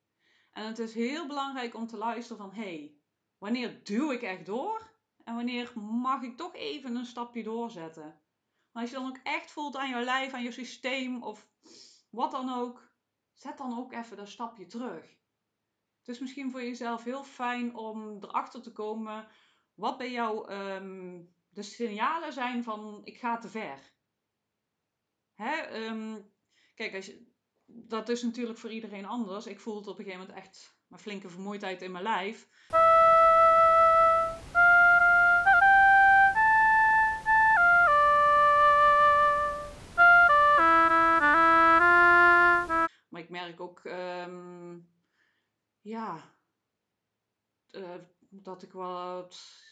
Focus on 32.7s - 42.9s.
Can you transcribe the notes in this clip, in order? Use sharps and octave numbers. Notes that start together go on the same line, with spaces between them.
E5
F5
F5
G5
F5
G5
A5
A5
F5
D5
F5
D5
E4
E4
D4
E4
F4
E4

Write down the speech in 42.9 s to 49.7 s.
Maar ik merk ook, um, ja, uh, dat ik wat,